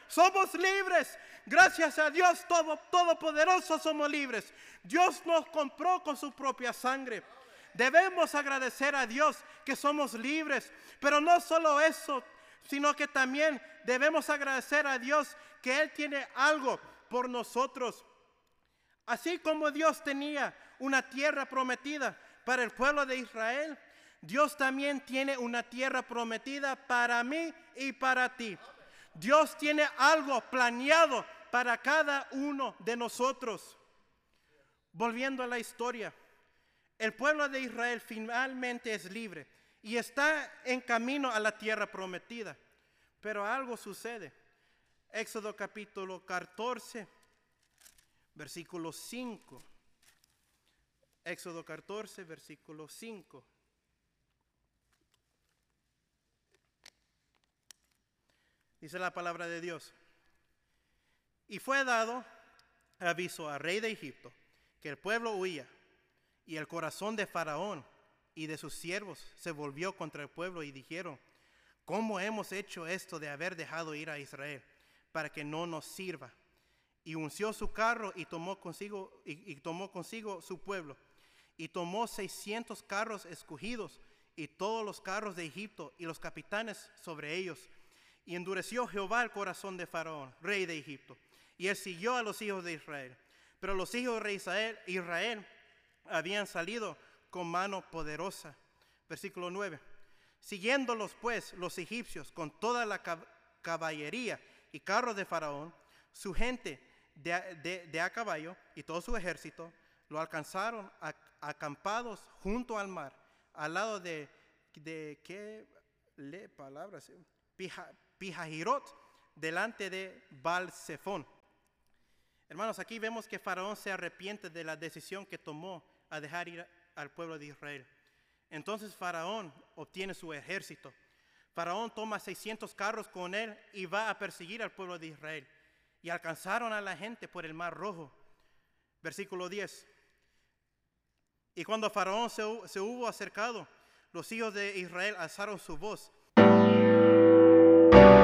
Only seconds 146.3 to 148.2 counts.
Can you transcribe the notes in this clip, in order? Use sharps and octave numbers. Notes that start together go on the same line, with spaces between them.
A2 G3 B3
C2 B2 G3 B3 D4